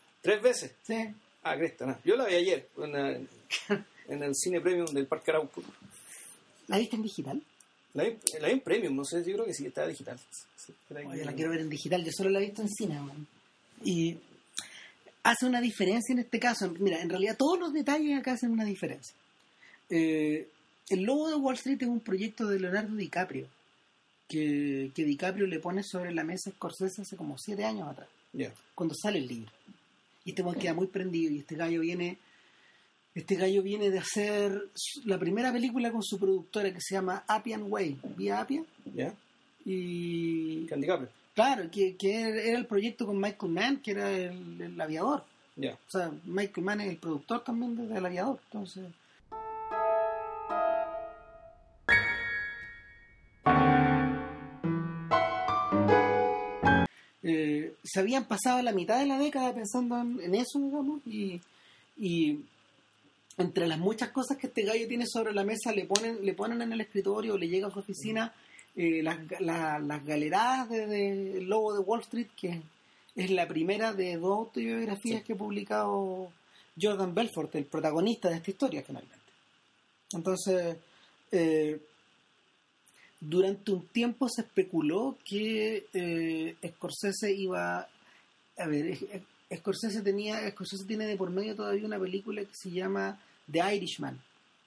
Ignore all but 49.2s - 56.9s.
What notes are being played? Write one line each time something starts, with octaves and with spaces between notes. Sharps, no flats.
A4
G#4 A4 E5
E4 D#5 F5
G#6 A#6 C#7
D#2 D3 C4 F#5 C#6
E3
E5 F#5 C6
D6
G#2 D4
G#4 B4 F#5
F1 C#4 G#5 G6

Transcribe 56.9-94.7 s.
eh, se habían pasado la mitad de la década pensando en, eso, digamos, y, y, entre las muchas cosas que este gallo tiene sobre la mesa, le ponen, le ponen en el escritorio, le llega a su oficina eh, las, las galeradas de, Lobo de Wall Street, que es la primera de dos autobiografías que he publicado Jordan Belfort, el protagonista de esta historia finalmente. Entonces, eh, durante un tiempo se especuló que eh, Scorsese iba a ver, Scorsese tenía Scorsese tiene de por medio todavía una película que se llama The Irishman,